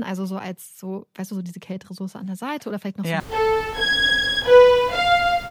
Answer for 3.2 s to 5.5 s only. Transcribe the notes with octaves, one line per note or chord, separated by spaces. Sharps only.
A4
G#6
B4
F5